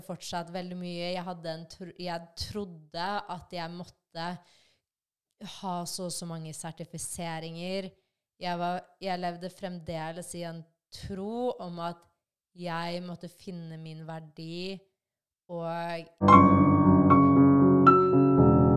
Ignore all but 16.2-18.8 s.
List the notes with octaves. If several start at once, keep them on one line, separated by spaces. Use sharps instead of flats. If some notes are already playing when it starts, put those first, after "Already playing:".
Already playing: G1
C6
F#1 C#6
D3
F#2
C#3 C#6
C#3
F#3
F#3 E6
C#3
E1